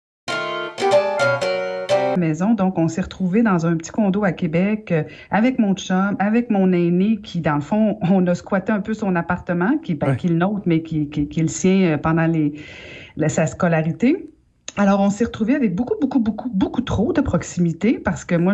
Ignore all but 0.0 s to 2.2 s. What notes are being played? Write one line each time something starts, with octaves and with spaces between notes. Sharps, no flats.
D#3 A3 F4
A#3 B3 G4
G#3 D5 A5
B2 C#4 F5
F#3 A#4
C3 G3 C4 F#4